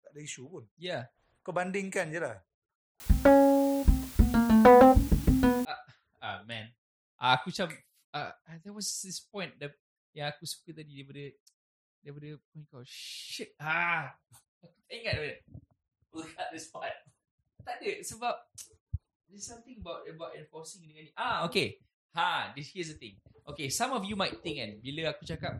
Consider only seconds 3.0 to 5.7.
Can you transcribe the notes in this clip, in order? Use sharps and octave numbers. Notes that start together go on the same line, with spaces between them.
C4
C#4
C4
B3
A#3
A3
B3
C4
C#4
C#4
C4
B3